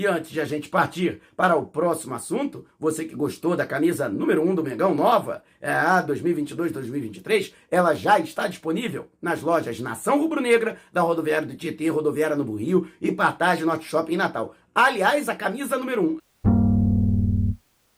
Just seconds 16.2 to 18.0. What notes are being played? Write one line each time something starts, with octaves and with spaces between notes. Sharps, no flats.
D#1 G2 G3 A#3